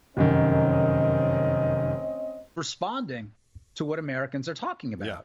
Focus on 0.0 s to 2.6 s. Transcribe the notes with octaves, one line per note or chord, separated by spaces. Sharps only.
F1 F#2 D#3 C4 C#4 D#5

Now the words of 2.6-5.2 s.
responding to what Americans are talking about, yeah.